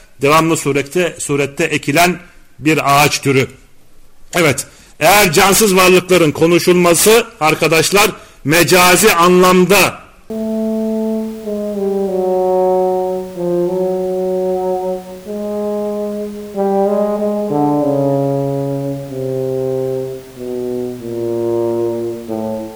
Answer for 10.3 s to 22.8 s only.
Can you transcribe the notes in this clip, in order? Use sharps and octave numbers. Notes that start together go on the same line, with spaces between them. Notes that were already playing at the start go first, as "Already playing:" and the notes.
Already playing: A3
G#3
G3
F#3
F3
F#3
G#3
G3
G#3
G#3
D3
C#3
C3
B2
A#2
A2